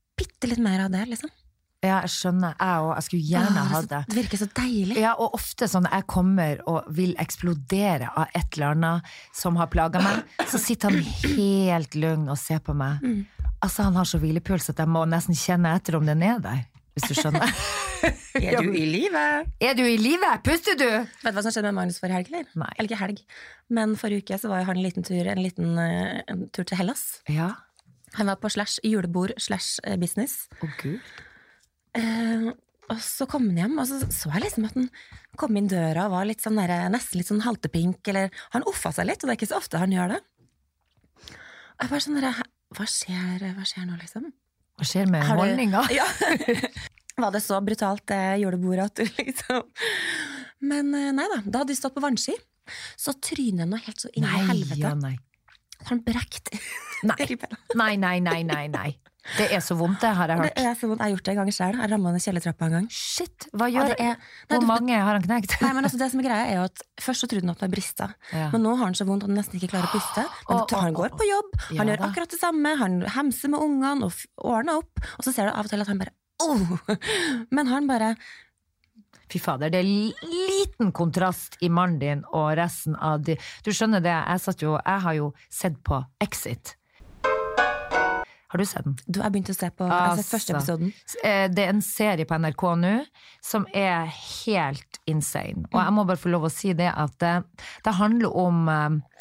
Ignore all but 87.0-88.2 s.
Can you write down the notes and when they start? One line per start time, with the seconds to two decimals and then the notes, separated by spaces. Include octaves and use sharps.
87.24 A4 C5 D#5
87.57 C#5 D5 F#5 G#5
87.91 D#3 E3 F#3 F#5